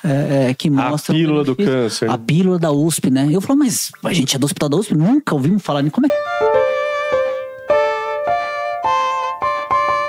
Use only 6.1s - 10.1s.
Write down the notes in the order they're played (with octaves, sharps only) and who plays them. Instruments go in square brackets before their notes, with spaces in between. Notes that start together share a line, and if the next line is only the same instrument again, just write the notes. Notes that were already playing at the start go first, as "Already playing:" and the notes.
Already playing: [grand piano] D5
[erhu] F5
[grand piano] A4
[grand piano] C5 [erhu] D5
[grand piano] C5
[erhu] A4 [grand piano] D5
[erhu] D5 [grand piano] F5
[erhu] C5 [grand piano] A5
[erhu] D5 [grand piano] C6
[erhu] D5 [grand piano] C6
[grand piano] C6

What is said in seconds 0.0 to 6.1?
é, é, que mostra. o pílula do benefício. câncer, A pílula da USP, né? Eu falei, mas a gente é do hospital da USP, nunca ouvimos falar como é